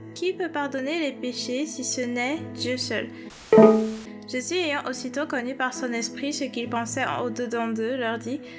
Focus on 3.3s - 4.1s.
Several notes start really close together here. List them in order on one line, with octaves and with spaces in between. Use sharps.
A4 A3 G#4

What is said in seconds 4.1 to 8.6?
Jésus ayant aussitôt connu par son esprit ce qu'il pensait au-dedans d'eux, leur dit,